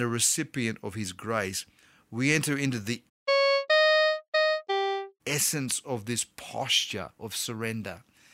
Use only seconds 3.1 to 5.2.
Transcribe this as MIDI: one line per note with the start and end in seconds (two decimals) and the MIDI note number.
3.28 3.58 73
3.70 4.13 75
4.34 4.55 75
4.69 5.04 67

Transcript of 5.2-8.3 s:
essence of this posture of surrender